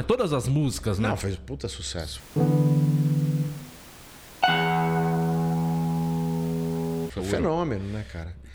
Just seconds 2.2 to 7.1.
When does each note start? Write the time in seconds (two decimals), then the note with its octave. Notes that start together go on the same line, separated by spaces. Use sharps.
2.36 D3 E3 B3
4.44 E2 F#5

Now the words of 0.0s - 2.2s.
Todas as músicas, né? Não, fez puta sucesso.